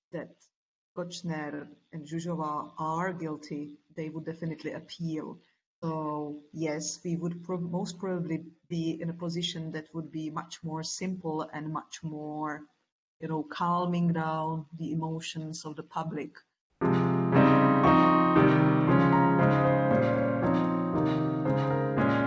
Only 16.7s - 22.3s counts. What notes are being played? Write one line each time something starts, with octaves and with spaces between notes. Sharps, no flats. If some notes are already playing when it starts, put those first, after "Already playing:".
C3 F3 G#3
C#3 G3 C4 D#4
F3 C4 D#4 C#6
C3 D#3 G3
C#3 F3 G#3 C#4 C6
A#5
C#3 G#3 D#4 C5
C5
A#2 G3 C#4 C5
C#5
F3 C4 D#4 C#5
C3 D#3 A#3 D#4
C#3 G#3 D#4 C5
A#4
A#2 G#3 C#4 G#4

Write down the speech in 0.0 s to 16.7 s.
that Kočner and Zsuzsová are guilty, they would definitely appeal. So yes, we would pro- most probably be in a position that would be much more simple and much more, you know, calming down the emotions of the public.